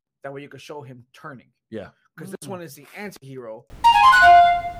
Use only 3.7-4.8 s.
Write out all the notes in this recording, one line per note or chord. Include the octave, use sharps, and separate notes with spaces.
A#5
G#5
C6
F#6
F5